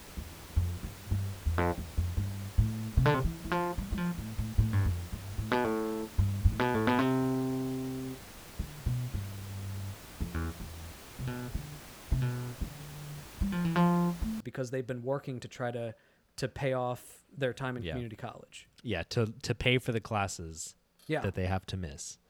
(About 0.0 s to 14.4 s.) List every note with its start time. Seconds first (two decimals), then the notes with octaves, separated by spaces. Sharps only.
0.17 E2
0.56 F2
0.83 G2
1.11 G2
1.46 E2
1.58 F2
1.78 E2
1.97 F2
2.17 G2
2.58 A2
2.97 C3
3.05 D3
3.14 C3
3.24 E3
3.45 E3
3.51 F3
3.78 G3
3.92 G3
3.98 F3
4.18 A2
4.38 A2
4.58 A2
4.73 G2
4.85 F2
5.12 G2
5.38 A2
5.51 B2
5.64 A2
6.18 G2
6.45 G2
6.52 A2
6.59 B2
6.74 A2
6.87 B2
6.99 C3
8.59 D3
8.86 B2
9.14 G2
10.21 F2
10.34 E2
10.60 E2
11.19 C3
11.27 B2
11.55 D3
12.12 C3
12.22 B2
12.61 D3
13.41 G3
13.52 F3
13.65 E3
13.76 F3
14.22 A3